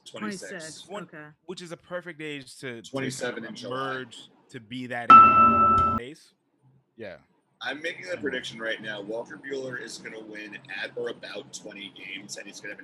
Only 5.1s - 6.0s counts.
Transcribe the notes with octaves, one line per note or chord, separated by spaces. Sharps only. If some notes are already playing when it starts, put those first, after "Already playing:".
Already playing: E6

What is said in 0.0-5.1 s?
26. 26. One- Okay. Which is a perfect age to, to 27 kind in of emerge to be that